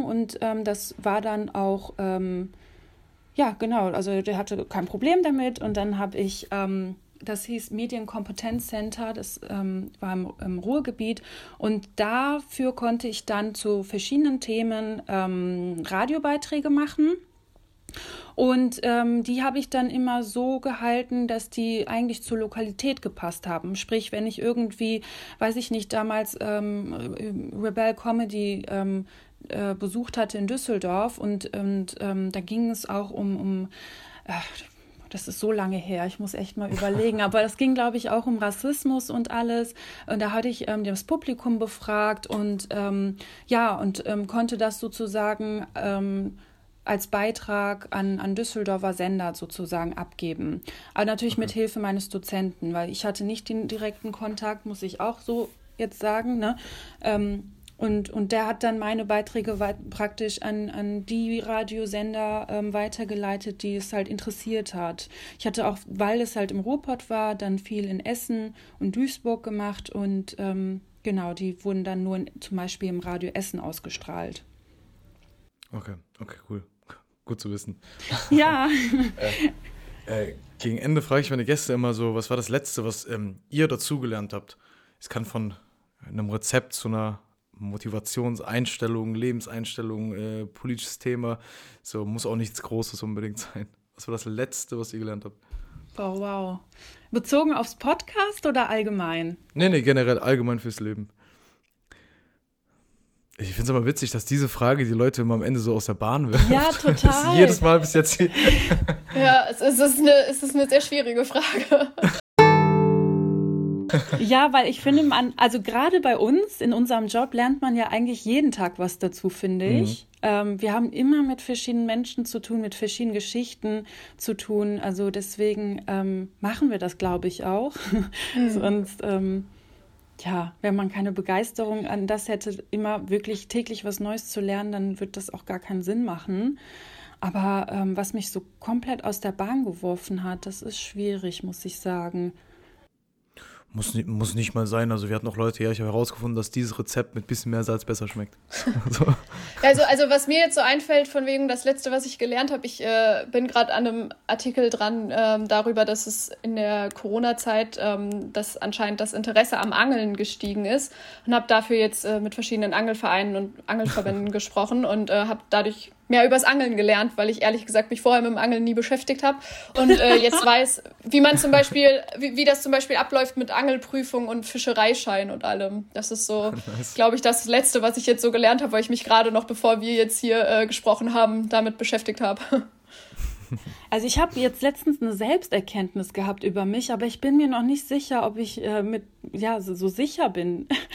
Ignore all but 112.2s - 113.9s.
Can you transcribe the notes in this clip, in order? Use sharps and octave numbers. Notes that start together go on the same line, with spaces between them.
G2 D#3 A4